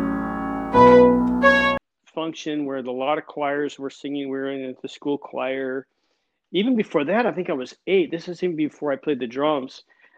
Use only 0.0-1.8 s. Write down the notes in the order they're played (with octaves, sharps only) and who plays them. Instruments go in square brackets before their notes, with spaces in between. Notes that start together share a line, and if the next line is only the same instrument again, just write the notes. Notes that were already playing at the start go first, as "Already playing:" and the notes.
Already playing: [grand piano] A1 A2 F#3 C#4
[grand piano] B1 B2 B3 E4 [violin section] B4
[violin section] C#5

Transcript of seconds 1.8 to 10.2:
function where a lot of choirs were singing. We were in the school choir. Even before that, I think I was eight. This is even before I played the drums.